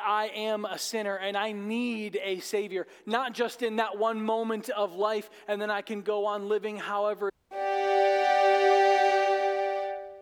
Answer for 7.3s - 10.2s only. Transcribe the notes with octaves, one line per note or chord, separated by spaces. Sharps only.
G4 D5 F#5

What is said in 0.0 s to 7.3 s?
I am a sinner and I need a Savior, not just in that one moment of life and then I can go on living however